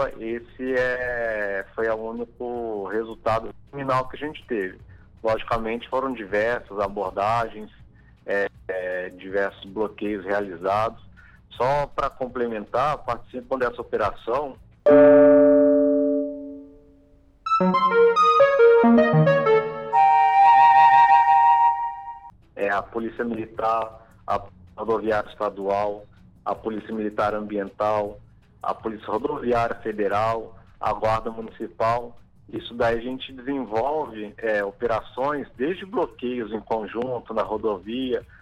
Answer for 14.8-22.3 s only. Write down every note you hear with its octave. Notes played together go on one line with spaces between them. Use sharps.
C#4 A4 D5
E6
F#3
C6
A#4
D#6
C#5
A#4
A#3
D#5
D#3
C#5
A4
G5 A#5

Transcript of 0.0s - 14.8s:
esse é, foi o único resultado criminal que a gente teve. Logicamente foram diversas abordagens, é, é, diversos bloqueios realizados. Só para complementar, participam dessa operação